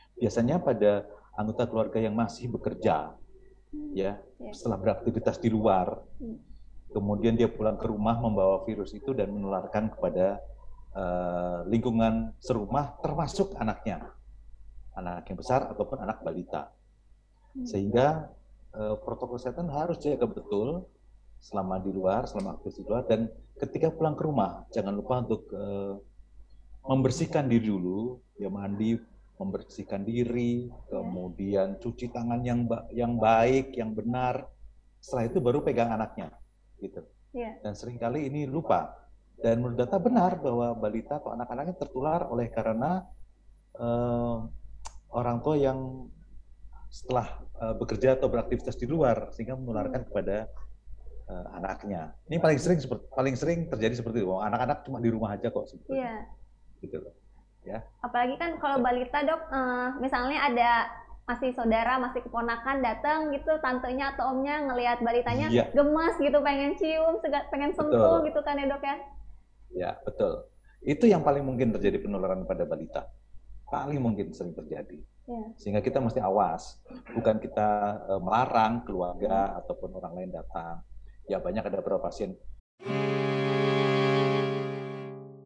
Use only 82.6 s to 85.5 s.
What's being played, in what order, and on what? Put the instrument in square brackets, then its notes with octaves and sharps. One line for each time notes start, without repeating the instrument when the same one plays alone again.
[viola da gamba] C#3 G#3 G4